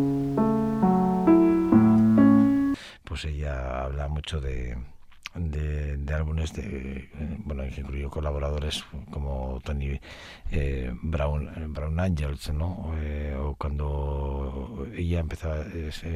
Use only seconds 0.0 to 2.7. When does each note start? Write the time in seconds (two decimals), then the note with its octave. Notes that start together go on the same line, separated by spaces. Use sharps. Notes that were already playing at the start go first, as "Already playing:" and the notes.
Already playing: C#3
0.37 A3
0.82 F#3
1.27 E4
1.72 A2
2.18 C#4